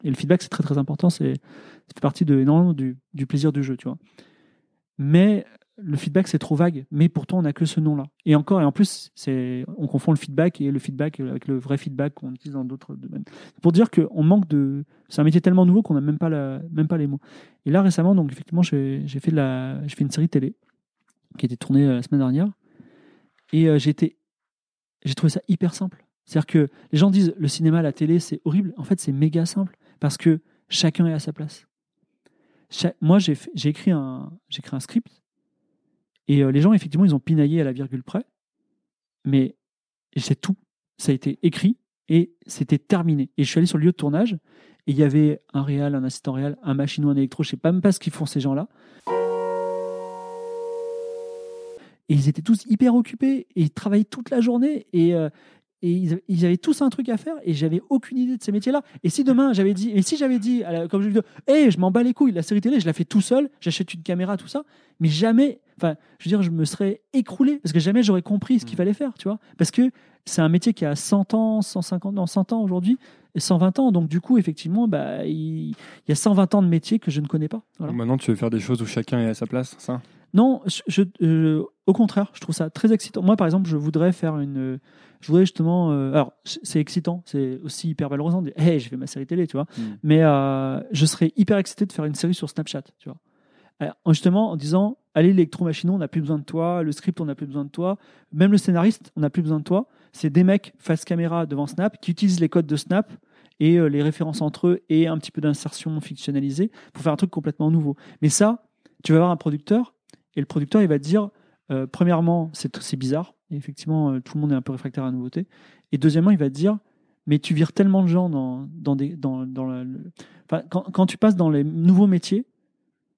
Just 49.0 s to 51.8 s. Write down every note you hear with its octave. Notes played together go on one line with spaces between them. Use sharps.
F#3 A#4 G5 B5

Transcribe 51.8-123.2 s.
Et ils étaient tous hyper occupés et ils travaillaient toute la journée et, euh, et ils, avaient- ils avaient tous un truc à faire et j'avais aucune idée de ces métiers-là. Et si demain j'avais dit, et si j'avais dit, comme je vidéo, hé, je m'en bats les couilles, la série télé, je la fais tout seul, j'achète une caméra, tout ça, mais jamais, enfin, je veux dire, je me serais écroulé parce que jamais j'aurais compris ce qu'il Mm. fallait faire, tu vois. Parce que c'est un métier qui a 100 ans, 150 ans, 100 ans aujourd'hui et 120 ans. Donc, du coup, effectivement, bah, il, y a 120 ans de métier que je ne connais pas. Voilà. Maintenant, tu veux faire des choses où chacun est à sa place, ça? Non, je, je- euh, au contraire, je trouve ça très excitant. Moi, par exemple, je voudrais faire une. Je voudrais justement. euh, alors, c'est excitant, c'est aussi hyper valorisant de dire Hey, j'ai fait ma série télé, tu vois. Mm. Mais euh, je serais hyper excité de faire une série sur Snapchat, tu vois. Alors, justement, en disant allez, l'électromachino, on n'a plus besoin de toi. Le script, on n'a plus besoin de toi. Même le scénariste, on n'a plus besoin de toi. C'est des mecs face caméra devant Snap qui utilisent les codes de Snap et euh, les références entre eux et un petit peu d'insertion fictionnalisée pour faire un truc complètement nouveau. Mais ça, tu vas avoir un producteur et le producteur, il va te dire, euh, premièrement, c'est bizarre. Effectivement, euh, tout le monde est un peu réfractaire à la nouveauté. Et deuxièmement, il va te dire, mais tu vires tellement de gens dans, dans des, dans, dans la- enfin, quand, quand tu passes dans les nouveaux métiers,